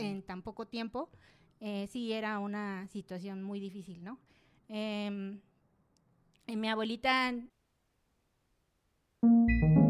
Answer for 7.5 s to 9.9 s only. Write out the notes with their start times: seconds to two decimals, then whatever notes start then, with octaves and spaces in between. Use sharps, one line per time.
9.23 A#3
9.47 A#1 B6 D#7
9.62 D#3
9.76 E3 G#3 A#3 C4 C#4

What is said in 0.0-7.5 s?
en tan poco tiempo, eh, sí era una situación muy difícil, ¿no? Y mi abuelita,